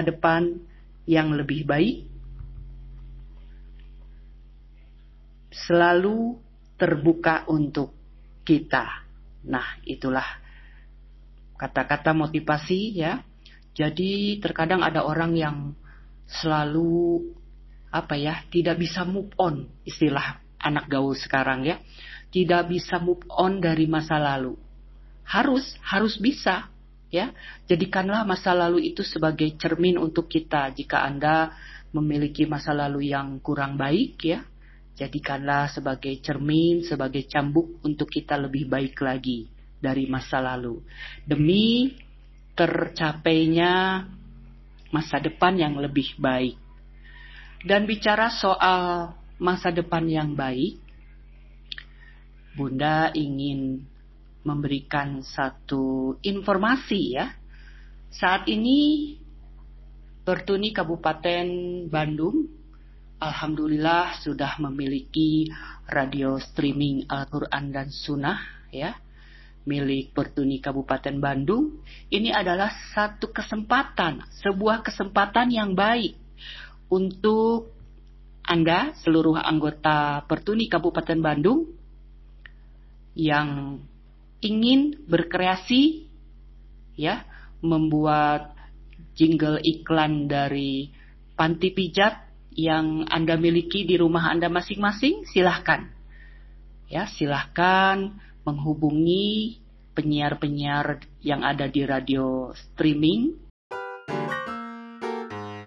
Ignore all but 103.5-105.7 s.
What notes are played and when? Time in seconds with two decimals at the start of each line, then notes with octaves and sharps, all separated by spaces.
103.71 G4 B4 F6
104.08 D3 E3 F#3 G3 A#3
104.28 C5 C#6 D6 F#6 G6 A#6
104.46 A#3 E6
105.01 A#3 F#4 G4 A4 A#4
105.30 G#2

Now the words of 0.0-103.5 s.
depan yang lebih baik selalu terbuka untuk kita. Nah, itulah kata-kata motivasi ya. Jadi terkadang ada orang yang selalu apa ya, tidak bisa move on istilah anak gaul sekarang ya. Tidak bisa move on dari masa lalu. Harus harus bisa ya. Jadikanlah masa lalu itu sebagai cermin untuk kita jika Anda memiliki masa lalu yang kurang baik ya. Jadikanlah sebagai cermin, sebagai cambuk untuk kita lebih baik lagi dari masa lalu. Demi tercapainya masa depan yang lebih baik. Dan bicara soal masa depan yang baik, Bunda ingin memberikan satu informasi ya Saat ini Pertuni Kabupaten Bandung Alhamdulillah sudah memiliki radio streaming Al-Quran dan Sunnah ya milik Pertuni Kabupaten Bandung. Ini adalah satu kesempatan, sebuah kesempatan yang baik untuk Anda seluruh anggota Pertuni Kabupaten Bandung yang ingin berkreasi ya membuat jingle iklan dari panti pijat yang Anda miliki di rumah Anda masing-masing, silahkan. Ya, silahkan menghubungi penyiar-penyiar yang ada di radio streaming,